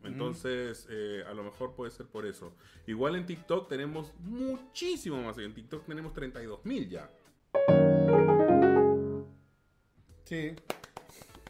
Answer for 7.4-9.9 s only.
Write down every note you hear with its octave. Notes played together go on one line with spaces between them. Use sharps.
C#5
F#2 D#3 F#3 A#3 C#5
A#4
G#4
A#4
G#4
D#4
F#2 C#3 G#3 F4
F#4
G#4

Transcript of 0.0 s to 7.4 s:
Entonces, eh, a lo mejor puede ser por eso. Igual en TikTok tenemos muchísimo más. En TikTok tenemos 32 mil ya.